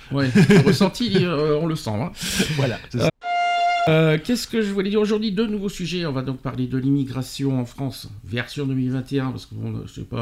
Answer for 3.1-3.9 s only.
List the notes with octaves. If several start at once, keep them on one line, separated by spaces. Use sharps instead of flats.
F5